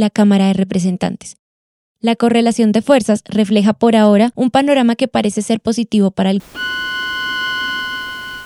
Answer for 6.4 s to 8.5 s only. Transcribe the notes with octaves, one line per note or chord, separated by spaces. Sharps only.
C6 F#6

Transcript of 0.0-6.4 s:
la Cámara de Representantes. La correlación de fuerzas refleja por ahora un panorama que parece ser positivo para el